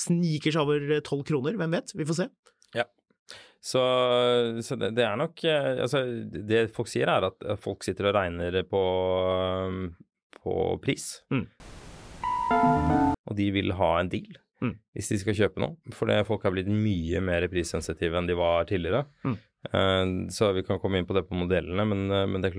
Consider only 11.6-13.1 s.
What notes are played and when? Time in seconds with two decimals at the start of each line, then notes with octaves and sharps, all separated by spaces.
12.24 A#5 B5
12.51 B3 A4 F5
12.63 D#3 B3
12.76 E2 D4
12.90 F1 C4 C#4 D#4 A4 F#5